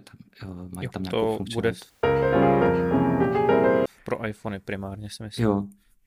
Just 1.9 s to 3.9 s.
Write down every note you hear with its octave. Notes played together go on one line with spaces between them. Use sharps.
C#2 A#4
C5
C#3 G3 C#4 F4
G#4
F2 A#4
C3 E3 A#3 C#4 G#4
A#2 G4
G#4
G3 C4 E4 A#4
C5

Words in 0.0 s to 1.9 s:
Tam, jo, mají tam to bude